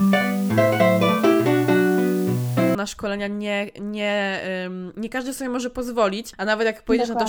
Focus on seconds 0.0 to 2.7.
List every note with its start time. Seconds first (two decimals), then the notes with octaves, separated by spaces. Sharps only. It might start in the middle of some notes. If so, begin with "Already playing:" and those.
Already playing: G3
0.13 D5 F#5
0.21 B3
0.50 A2
0.58 C5 E5
0.72 F#5
0.79 F#3 C5 E5
1.01 B4 D5
1.09 A3
1.23 E4 G4
1.39 B2
1.46 D4 F#4
1.68 F#3 D4 F#4
1.98 B3
2.27 B2
2.57 F#3 C4 E4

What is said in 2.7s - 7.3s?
na szkolenia nie, nie, nie każdy sobie może pozwolić, a nawet jak pojedziesz Dokładnie.